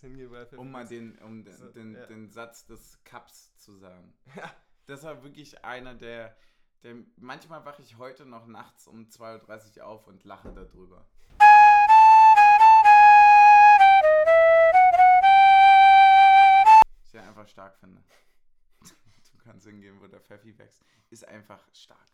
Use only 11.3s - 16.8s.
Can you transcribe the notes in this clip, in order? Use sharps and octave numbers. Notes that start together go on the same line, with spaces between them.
G#5
A5
G#5
A5
G#5
G5
D#5
E5
F#5
F5
F#5
G5
A5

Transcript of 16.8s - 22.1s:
Ich einfach stark finde. Du kannst hingehen, wo der Pfeffi wächst. Ist einfach stark.